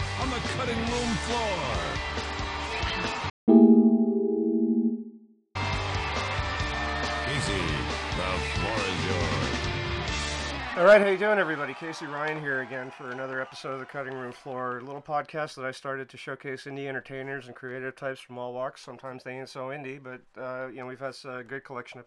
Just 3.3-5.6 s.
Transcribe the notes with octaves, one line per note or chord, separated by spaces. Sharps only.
A3 A#3 E4 G4 G#4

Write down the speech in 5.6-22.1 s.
Casey, the floor is yours. All right, how you doing, everybody? Casey Ryan here again for another episode of the Cutting Room Floor, a little podcast that I started to showcase indie entertainers and creative types from all walks. Sometimes they ain't so indie, but uh, you know we've had a good collection of